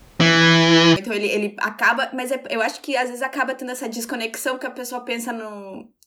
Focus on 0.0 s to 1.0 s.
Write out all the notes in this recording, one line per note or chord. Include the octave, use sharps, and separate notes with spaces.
E3